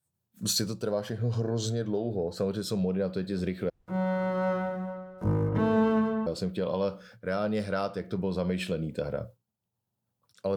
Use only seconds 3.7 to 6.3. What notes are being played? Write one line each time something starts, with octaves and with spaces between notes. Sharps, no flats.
F#3
G#1
A3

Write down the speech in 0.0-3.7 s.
prostě to trvá všechno hrozně dlouho. Samozřejmě jsou mody na to, je tě zrychle.